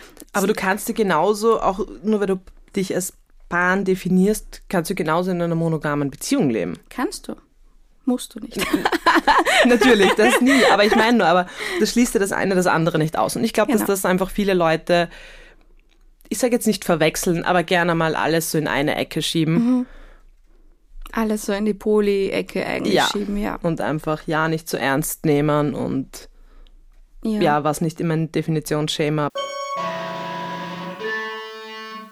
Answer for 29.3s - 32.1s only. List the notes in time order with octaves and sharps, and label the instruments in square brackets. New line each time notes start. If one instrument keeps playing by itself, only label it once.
[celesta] C#5 D5 G7 [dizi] C#6
[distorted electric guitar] F3 F#3 [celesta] E5 [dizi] B5
[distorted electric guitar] A3 [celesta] A4 A6